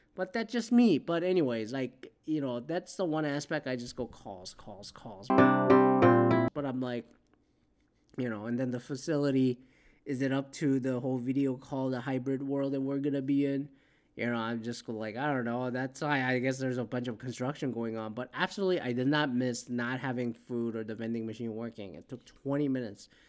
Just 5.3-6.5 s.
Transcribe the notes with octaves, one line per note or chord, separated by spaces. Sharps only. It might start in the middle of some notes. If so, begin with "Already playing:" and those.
Already playing: G3 C4 E4
C3 D4
G3 C4
A#2 C4
E4